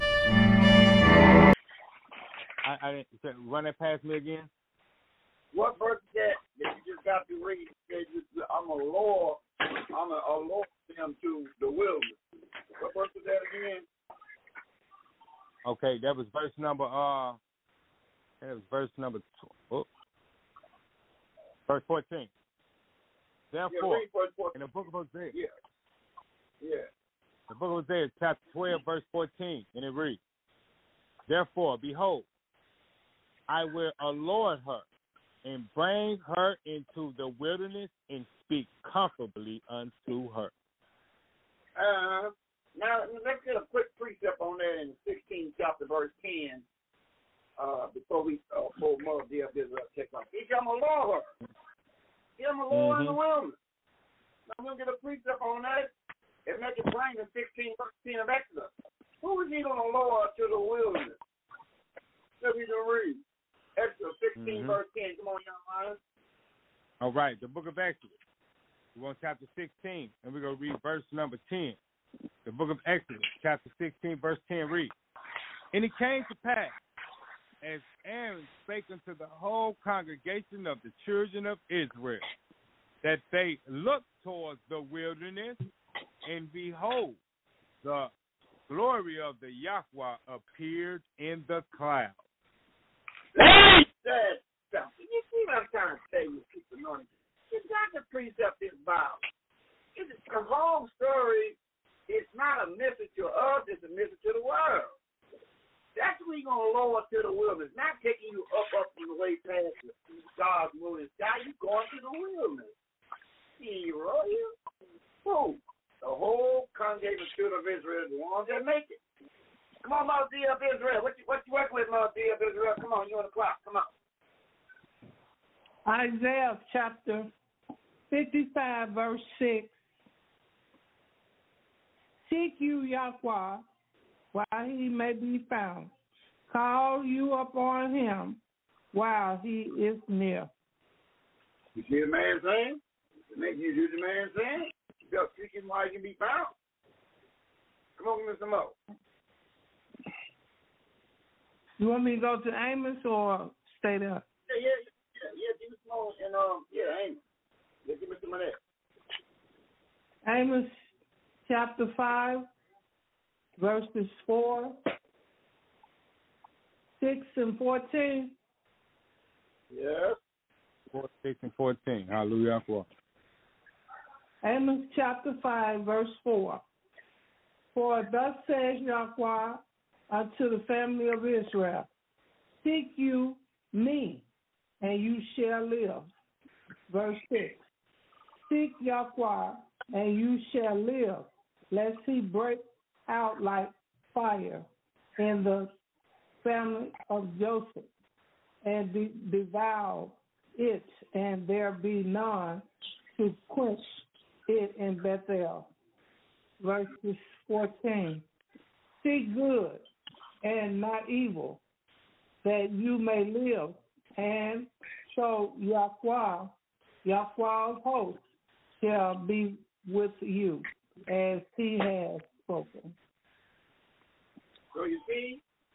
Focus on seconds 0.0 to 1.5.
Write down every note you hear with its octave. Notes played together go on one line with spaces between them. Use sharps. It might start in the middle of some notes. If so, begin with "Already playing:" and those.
Already playing: D5
A2 G3
D5
E2 D3 G3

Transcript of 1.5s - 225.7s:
I, I didn't say, run that past me again. What verse is that that you just got to read? That I'm a lower, I'm a, a lower them to the wilderness. What verse is that again? Okay, that was verse number uh that was verse number tw- oh, verse fourteen. Therefore, verse 14. in the book of Hosea, Yeah. Yeah. the book of Hosea, chapter twelve, verse fourteen, and it reads, Therefore, behold, I will allure her and bring her into the wilderness and speak comfortably unto her. Uh, now, let's get a quick precept on that in 16 chapter, verse 10, uh, before we uh, pull Mother Dear Israel check out. He come along her. He come along in the Mhm. wilderness. Now, we'll get a precept on that and make it plain in 16 verse 10 of Exodus. Who is he going to lower to the wilderness? Let me read. Exodus 16 Mhm. verse 10. Come on, young. All right, the book of Exodus. We're on chapter 16, and we're going to read verse number 10. The book of Exodus, chapter 16, verse 10 reads, And it came to pass, as Aaron spake unto the whole congregation of the children of Israel, that they looked towards the wilderness, and behold, the glory of the Yahweh appeared in the cloud. That something. You see what I'm trying to tell you, people anointed. You got to precept this Bible. It's a long story. It's not a message to us. It's a message to the world. That's where you're going to lower to the wilderness. Not taking you up, up and away past the stars, moon, and sky. you going to the wilderness. See, royal. Who? The whole congregation of Israel, is the ones that make it. Come on, Mount D of Israel. What you, what you working with, Mount D of Israel? Come on, you on the clock. Come on. Isaiah chapter 55, verse 6. Seek you Yahweh while he may be found. Call you upon him while he is near. You see the man saying? Make you do the man saying? You got seek him while he can be found. Come on, Mr. Mo. You want me to go to Amos or stay there? Yeah, yeah, yeah, yeah. Give me some more and um, yeah, Amos. Yeah, give me some of that. Amos chapter 5, verses 4, 6, and 14. Yes. 4, 6, and 14. Hallelujah. Four. Amos chapter 5, verse 4. For thus says Yahweh unto the family of Israel, Seek you me, and you shall live. Verse 6. Seek Yahweh, and you shall live, lest he break out like fire in the family of Joseph, and de- devour it, and there be none to quench it in Bethel. Verses 14. Seek good and not evil, that you may live, and so Yahweh, Yahweh's host, shall be with you, as he has spoken. So you see,